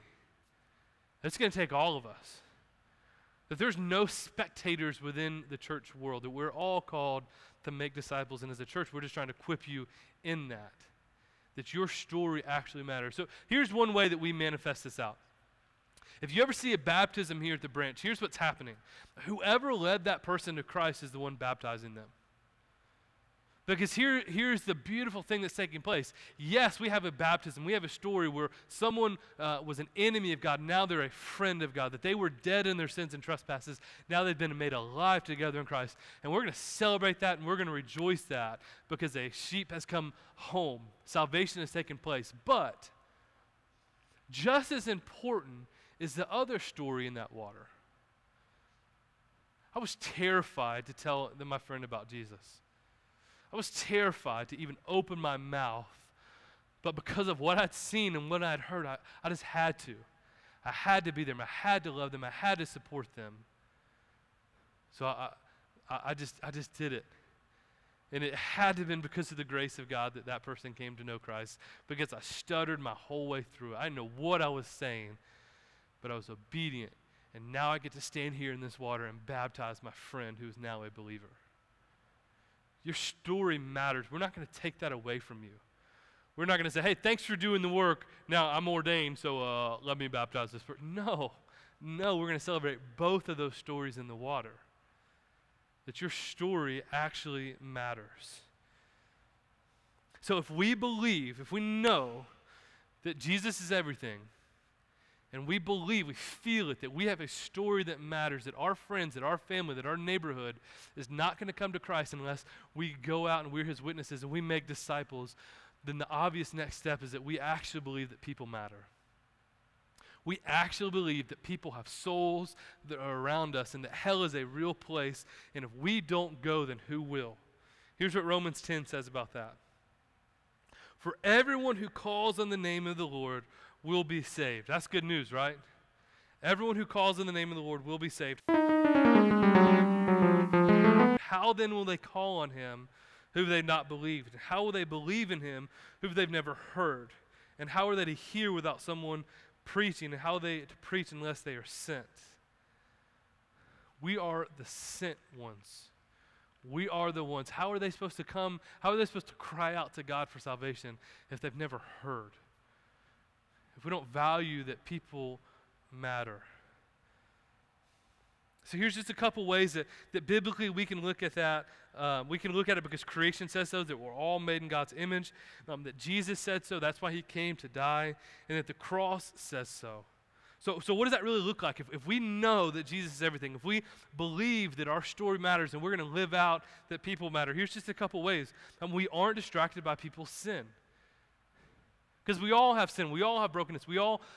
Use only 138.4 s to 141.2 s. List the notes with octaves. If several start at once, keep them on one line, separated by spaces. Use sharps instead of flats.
E4
D#4
D#4
D4
C#4
A#3
G#3
G#3
G3
F#3
G3
F#3
F3
F3
G#3
A3
B3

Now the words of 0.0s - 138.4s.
it's going to take all of us. That there's no spectators within the church world, that we're all called to make disciples. And as a church, we're just trying to equip you in that that your story actually matters. So here's one way that we manifest this out. If you ever see a baptism here at the branch, here's what's happening. Whoever led that person to Christ is the one baptizing them. Because here, here's the beautiful thing that's taking place. Yes, we have a baptism. We have a story where someone uh, was an enemy of God. Now they're a friend of God. That they were dead in their sins and trespasses. Now they've been made alive together in Christ. And we're going to celebrate that and we're going to rejoice that because a sheep has come home. Salvation has taken place. But just as important is the other story in that water. I was terrified to tell my friend about Jesus. I was terrified to even open my mouth But because of what I'd seen and what I'd heard, I, I just had to. I had to be there. I had to love them. I had to support them. So I, I, I, just, I just did it. And it had to have been because of the grace of God that that person came to know Christ because I stuttered my whole way through. I didn't know what I was saying, but I was obedient. And now I get to stand here in this water and baptize my friend who is now a believer. Your story matters. We're not going to take that away from you. We're not going to say, hey, thanks for doing the work. Now I'm ordained, so uh, let me baptize this person. No, no, we're going to celebrate both of those stories in the water. That your story actually matters. So if we believe, if we know that Jesus is everything, and we believe, we feel it, that we have a story that matters, that our friends, that our family, that our neighborhood is not going to come to Christ unless we go out and we're his witnesses and we make disciples, then the obvious next step is that we actually believe that people matter. We actually believe that people have souls that are around us and that hell is a real place, and if we don't go, then who will? Here's what Romans 10 says about that. For everyone who calls on the name of the Lord will be saved. That's good news, right? Everyone who calls in the name of the Lord will be saved.